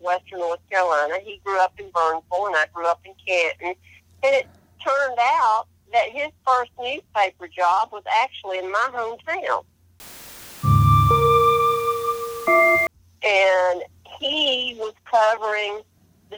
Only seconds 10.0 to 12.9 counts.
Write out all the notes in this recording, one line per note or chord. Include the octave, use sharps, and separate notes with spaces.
D#2 G#2 C#3 D6
A#4
F4 E5 D6 C7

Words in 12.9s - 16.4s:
And he was covering the